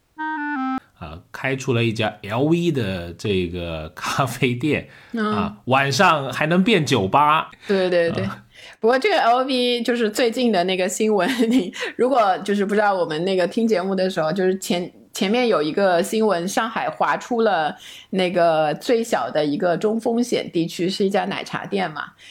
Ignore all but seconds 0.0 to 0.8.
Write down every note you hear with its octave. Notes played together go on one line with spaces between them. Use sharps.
D#4
D4
C4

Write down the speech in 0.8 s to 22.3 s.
啊，开出了一家 LV 的这个咖啡店啊，晚上还能变酒吧。对对对。不过这个 LV 就是最近的那个新闻，你如果就是不知道我们那个听节目的时候，就是前前面有一个新闻，上海划出了 那个最小的一个中风险地区，是一家奶茶店嘛，